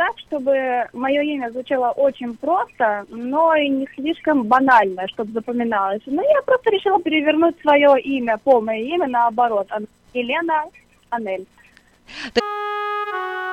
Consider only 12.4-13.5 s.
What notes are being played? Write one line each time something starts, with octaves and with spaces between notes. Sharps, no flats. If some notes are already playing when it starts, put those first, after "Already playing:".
Already playing: G#4
G#4
F#4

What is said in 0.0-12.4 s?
так, чтобы мое имя звучало очень просто, но и не слишком банально, чтобы запоминалось. Ну, я просто решила перевернуть свое имя, полное имя, наоборот. Елена Анель. То